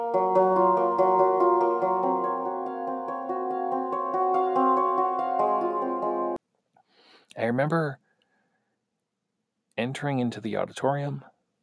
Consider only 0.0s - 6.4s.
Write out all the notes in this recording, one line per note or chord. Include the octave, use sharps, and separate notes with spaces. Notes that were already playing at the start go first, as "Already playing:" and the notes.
Already playing: A#3
F#3
F#3
F4
A#3
F#3
F#3
F4
A#3
F#3
C4
C#5
F#4
F5
C4
C#5
F#4
F5
C4
C#5
F#4
F5
C4
C#5
F#4
F5
G#3
F4
C4
G#3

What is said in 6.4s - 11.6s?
I remember entering into the auditorium,